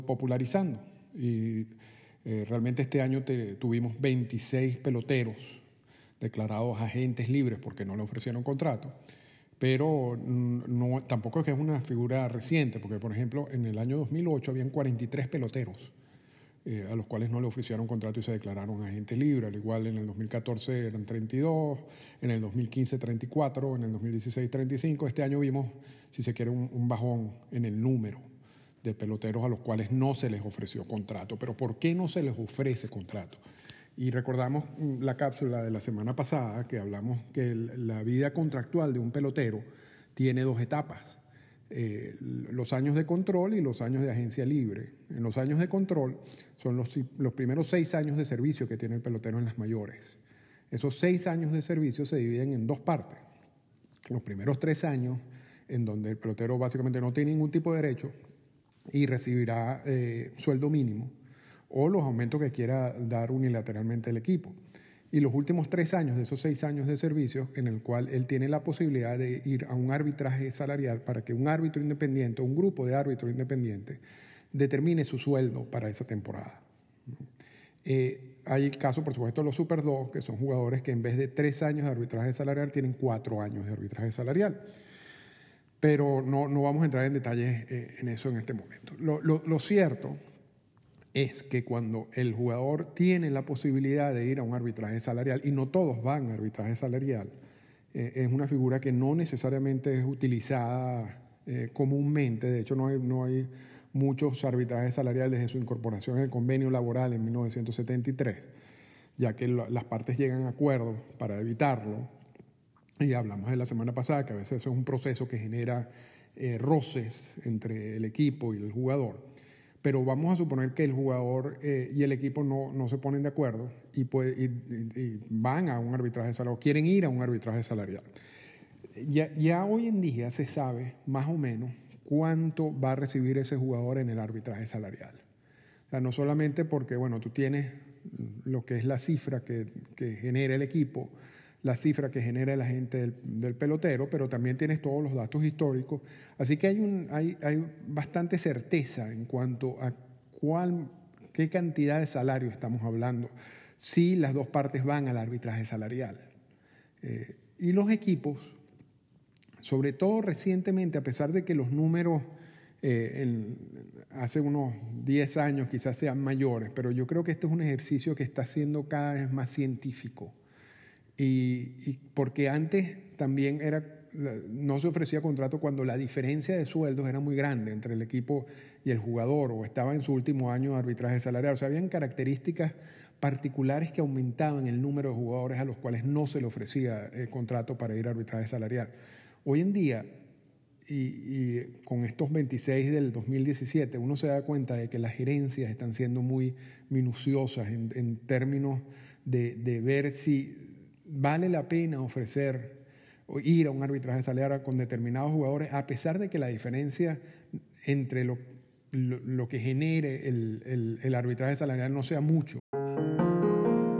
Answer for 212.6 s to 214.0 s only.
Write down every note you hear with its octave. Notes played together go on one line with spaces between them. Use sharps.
C#3
D#3
F3
G#3
A#3